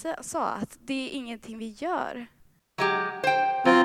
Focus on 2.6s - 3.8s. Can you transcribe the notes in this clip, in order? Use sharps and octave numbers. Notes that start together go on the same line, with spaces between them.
F#3 G#3 G4
C5 G5
F#3 C4 F4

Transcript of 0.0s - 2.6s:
sa, att det är ingenting vi gör.